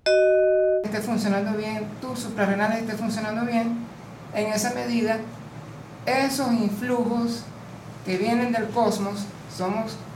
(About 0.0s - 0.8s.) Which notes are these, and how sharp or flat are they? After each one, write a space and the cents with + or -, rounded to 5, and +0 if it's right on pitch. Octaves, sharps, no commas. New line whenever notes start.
F#4 +20 D#5 -5